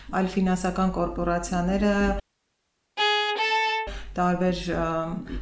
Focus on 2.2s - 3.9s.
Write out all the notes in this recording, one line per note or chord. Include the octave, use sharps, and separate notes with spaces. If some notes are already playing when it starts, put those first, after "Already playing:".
G#4
A4 A5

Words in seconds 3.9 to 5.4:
տարբեր